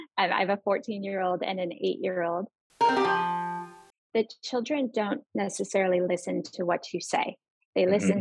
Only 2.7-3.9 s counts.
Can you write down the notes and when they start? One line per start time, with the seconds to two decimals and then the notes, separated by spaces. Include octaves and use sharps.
2.81 A#4
2.89 C4
2.97 G4
3.04 F3